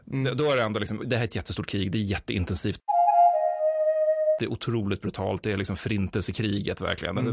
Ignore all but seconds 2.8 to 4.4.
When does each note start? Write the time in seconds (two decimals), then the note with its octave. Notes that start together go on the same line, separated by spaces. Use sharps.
2.88 G#5
2.92 F5
3.06 G#5
3.12 F5
3.32 D#5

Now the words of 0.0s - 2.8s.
Det, då är det ändå liksom, det här är ett jättestort krig, det är jätteintensivt,